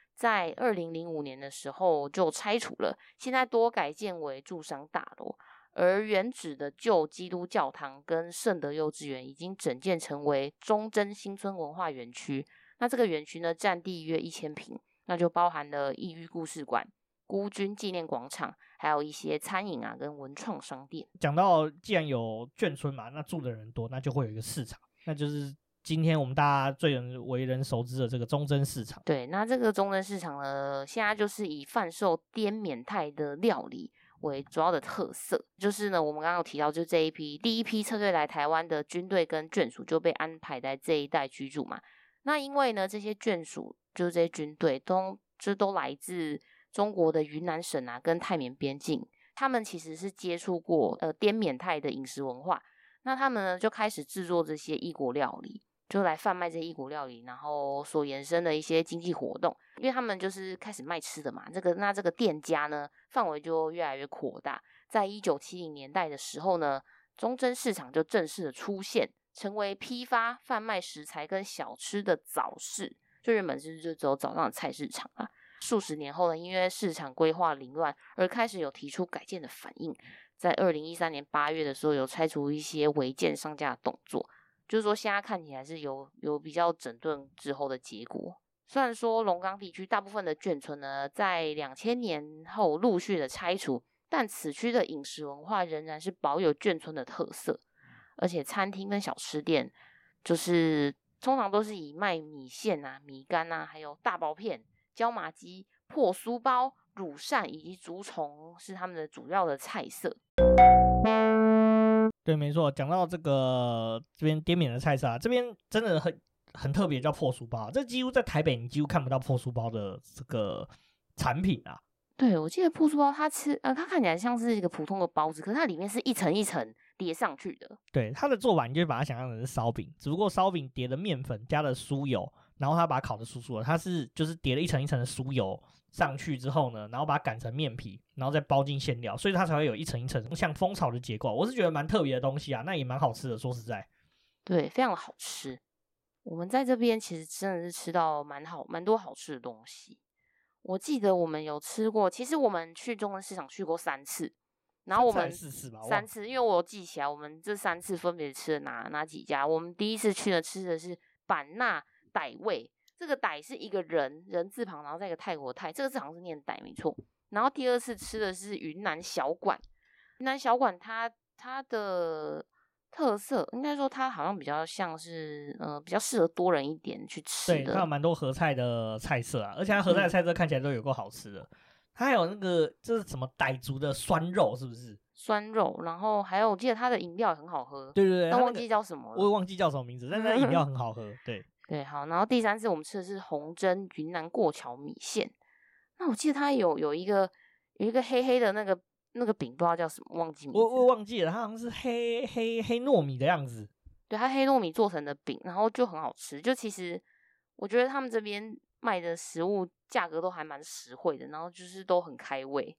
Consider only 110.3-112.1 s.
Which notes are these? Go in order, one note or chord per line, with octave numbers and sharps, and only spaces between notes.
B1 C5
F#5
A3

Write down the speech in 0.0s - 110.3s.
在二零零五年的时候就拆除了，现在多改建为住商大楼，而原址的旧基督教堂跟圣德幼稚园已经整建成为忠贞新村文化园区。那这个园区呢，占地约一千坪，那就包含了异域故事馆、孤军纪念广场，还有一些餐饮啊跟文创商店。讲到既然有眷村嘛，那住的人多，那就会有一个市场，那就是。今天我们大家最人为人熟知的这个忠贞市场，对，那这个忠贞市场呢，现在就是以贩售滇缅泰的料理为主要的特色。就是呢，我们刚刚有提到，就这一批第一批撤退来台湾的军队跟眷属就被安排在这一带居住嘛。那因为呢，这些眷属就是这些军队都就都来自中国的云南省啊，跟泰缅边境，他们其实是接触过呃滇缅泰的饮食文化，那他们呢就开始制作这些异国料理。就来贩卖这些异国料理，然后所延伸的一些经济活动，因为他们就是开始卖吃的嘛。这个那这个店家呢，范围就越来越扩大。在一九七零年代的时候呢，中贞市场就正式的出现，成为批发贩卖食材跟小吃的早市。就原本是就只有早上的菜市场啊。数十年后呢，因为市场规划凌乱，而开始有提出改建的反应。在二零一三年八月的时候，有拆除一些违建商家的动作。就是说，现在看起来是有有比较整顿之后的结果。虽然说龙岗地区大部分的眷村呢，在两千年后陆续的拆除，但此区的饮食文化仍然是保有眷村的特色。而且餐厅跟小吃店，就是通常都是以卖米线啊、米干啊，还有大薄片、椒麻鸡、破酥包、乳扇以及竹虫是他们的主要的菜色。